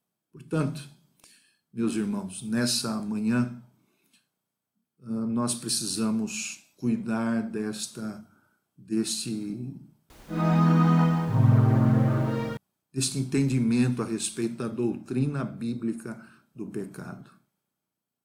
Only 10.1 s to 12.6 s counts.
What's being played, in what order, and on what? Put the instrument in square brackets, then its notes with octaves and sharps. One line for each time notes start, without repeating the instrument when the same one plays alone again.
[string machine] E3 G#3 B3 D#4 D#5
A2 C3 D#3
A#4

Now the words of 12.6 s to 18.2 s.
deste entendimento a respeito da doutrina bíblica do pecado.